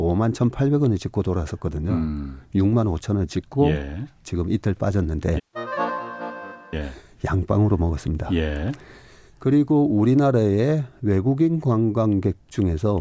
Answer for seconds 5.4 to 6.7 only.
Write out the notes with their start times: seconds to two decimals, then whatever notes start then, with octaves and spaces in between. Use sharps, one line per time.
5.55 A#2 D#5
5.66 C5
5.72 D5
5.76 F3 A#3 D4 C#5
5.87 C5
5.98 A#2
6.19 F3 A#3 D4
6.41 G2